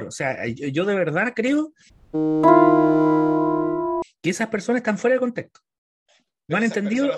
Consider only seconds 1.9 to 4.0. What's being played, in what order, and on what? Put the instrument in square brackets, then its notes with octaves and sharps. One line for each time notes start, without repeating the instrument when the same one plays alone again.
[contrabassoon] D#3
[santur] E4 F4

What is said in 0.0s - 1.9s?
O sea, yo, de verdad creo